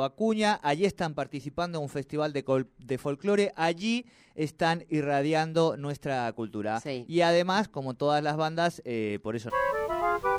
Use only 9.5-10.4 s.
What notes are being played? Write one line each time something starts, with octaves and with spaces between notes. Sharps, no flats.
C5 C#5 B5
A4 D5
F4 E5 B5
F4 G#4 F5
G4 B4 D6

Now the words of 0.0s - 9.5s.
Acuña, allí están participando en un festival de, de folclore, allí están irradiando nuestra cultura. Y además, como todas las bandas, eh, por eso